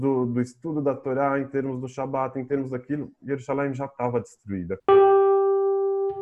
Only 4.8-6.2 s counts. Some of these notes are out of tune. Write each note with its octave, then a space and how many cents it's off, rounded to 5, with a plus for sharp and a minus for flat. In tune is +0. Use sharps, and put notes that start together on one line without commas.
G4 +0